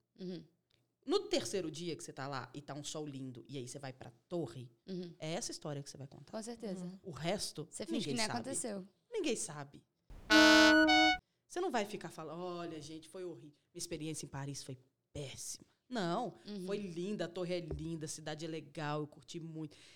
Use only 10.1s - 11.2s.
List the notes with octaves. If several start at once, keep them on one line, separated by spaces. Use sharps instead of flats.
A3 D#4 F#6
F#5